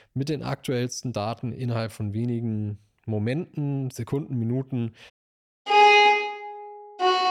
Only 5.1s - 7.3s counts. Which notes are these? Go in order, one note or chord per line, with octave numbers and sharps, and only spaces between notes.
G#4
F#4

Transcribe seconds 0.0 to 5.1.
mit den aktuellsten Daten innerhalb von wenigen Momenten, Sekunden, Minuten